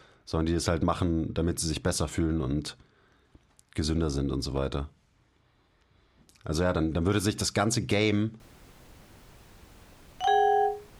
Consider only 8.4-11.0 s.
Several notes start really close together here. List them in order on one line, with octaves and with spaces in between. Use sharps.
F#5 G5 G#4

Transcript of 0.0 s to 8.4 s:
sondern die das halt machen, damit sie sich besser fühlen und gesünder sind und so weiter. Also ja, dann, dann würde sich das ganze Game